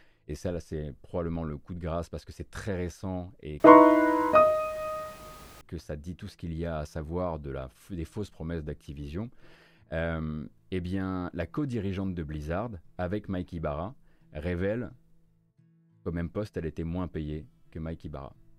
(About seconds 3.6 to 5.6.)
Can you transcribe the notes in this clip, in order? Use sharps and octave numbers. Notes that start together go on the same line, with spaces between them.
D#4 E4 B4 A#5 C6 C#6
D#5 D#6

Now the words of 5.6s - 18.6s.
que ça dit tout ce qu'il y a à savoir de la, des fausses promesses d'Activision. Euh, eh bien, la co-dirigeante de Blizzard, avec Mike Ibarra, révèle qu'au même poste, elle était moins payée que Mike Ibarra.